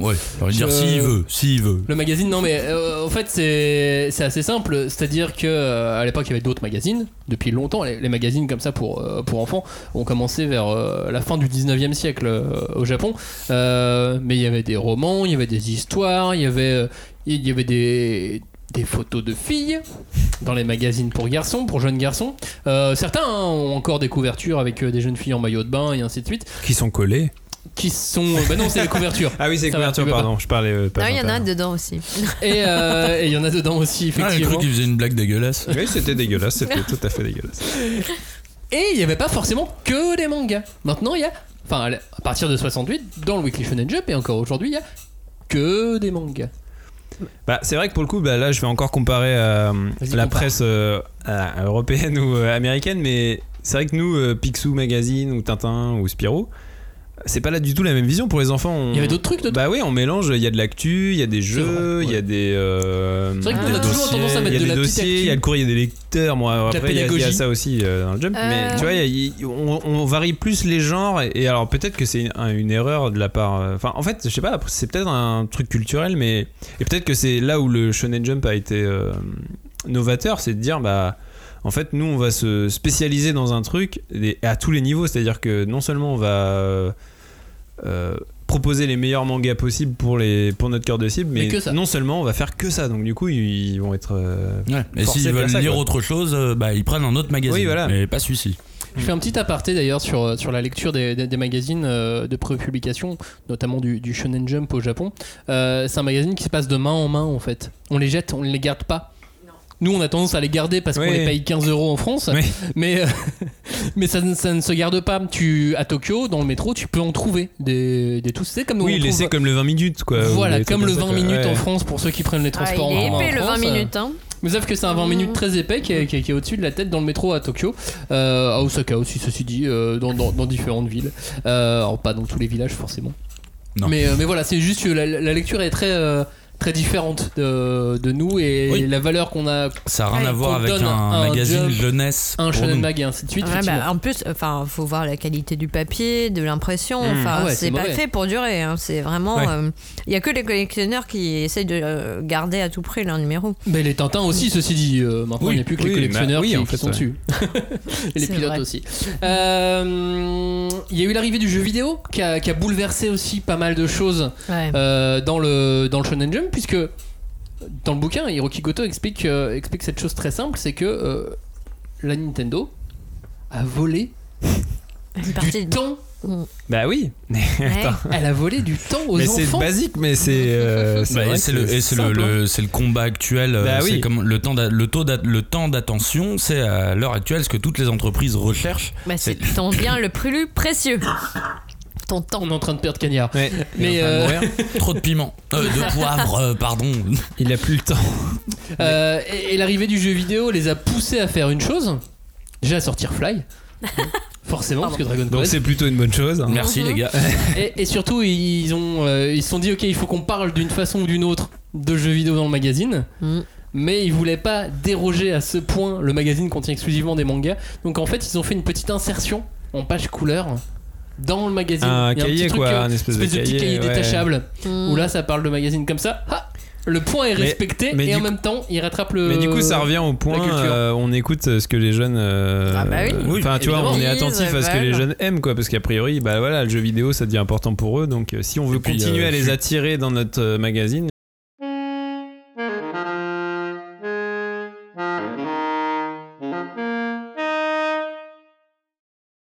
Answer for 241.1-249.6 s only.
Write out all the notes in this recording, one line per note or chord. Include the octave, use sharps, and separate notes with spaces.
C#4
A#3
G#3
D#3
F3
F3
G#3
F3
G#2
A#2
C#3
D#3
C#3
F3
A#3
D#4